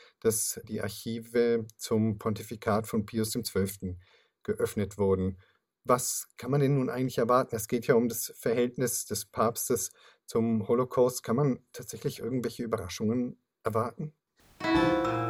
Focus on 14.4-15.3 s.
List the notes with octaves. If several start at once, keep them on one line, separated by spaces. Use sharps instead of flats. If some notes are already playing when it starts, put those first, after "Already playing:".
E4 F#4
C2 E3 D#4 F4 C5 A6
A#2 E6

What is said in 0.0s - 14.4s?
dass die Archive zum Pontifikat von Pius XII. geöffnet wurden. Was kann man denn nun eigentlich erwarten? Es geht ja um das Verhältnis des Papstes zum Holocaust. Kann man tatsächlich irgendwelche Überraschungen erwarten?